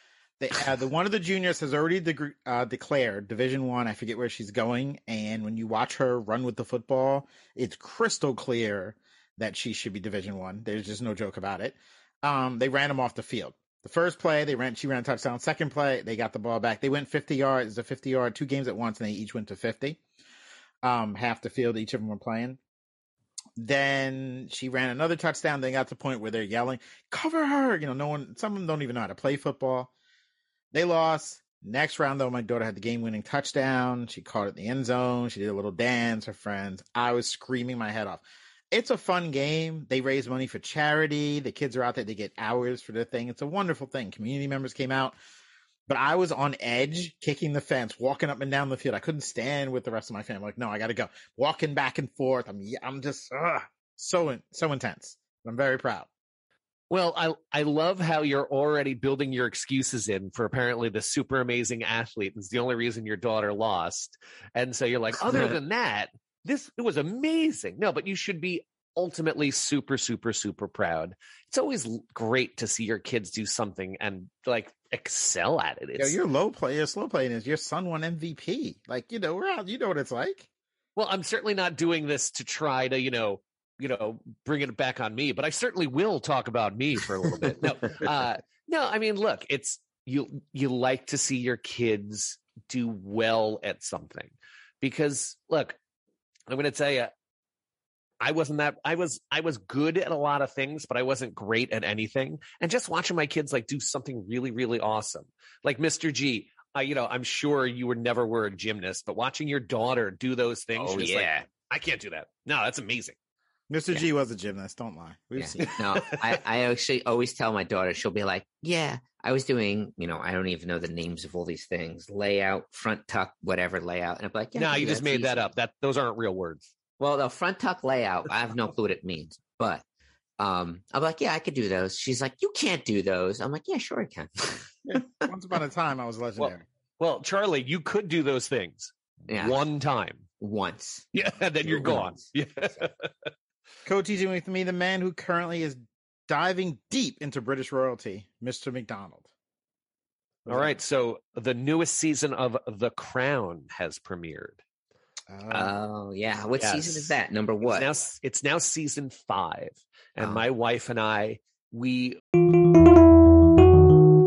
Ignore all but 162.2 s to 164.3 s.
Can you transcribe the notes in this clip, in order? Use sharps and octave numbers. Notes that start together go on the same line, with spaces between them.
E3 F4
E3 F4
E3
E2 E4
F4
E2 E4
E2
E2
E3
F2 F#4
D#3
D#3